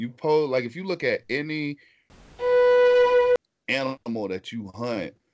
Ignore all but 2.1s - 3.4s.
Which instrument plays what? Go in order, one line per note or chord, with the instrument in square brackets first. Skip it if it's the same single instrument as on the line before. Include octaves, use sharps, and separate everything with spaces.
[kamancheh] B4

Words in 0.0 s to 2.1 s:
You pose like if you look at any